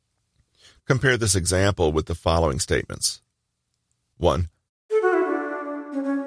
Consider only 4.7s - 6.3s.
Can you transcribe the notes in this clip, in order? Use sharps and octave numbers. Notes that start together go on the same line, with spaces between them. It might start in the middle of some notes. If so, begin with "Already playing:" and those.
A4
F#4
E4
D4
C#4
C#4